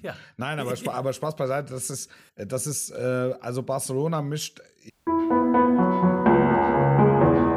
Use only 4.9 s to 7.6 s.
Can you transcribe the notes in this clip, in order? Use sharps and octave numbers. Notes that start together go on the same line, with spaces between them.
E4
B3
B3
F#3
F#3
C#2
F#2
C#3
G#3
E2